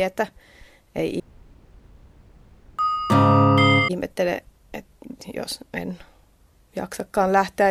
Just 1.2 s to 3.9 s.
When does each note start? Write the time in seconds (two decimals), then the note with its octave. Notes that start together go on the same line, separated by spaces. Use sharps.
2.79 D#6
3.10 G#2 C#3 D6
3.58 D#6 C7 G7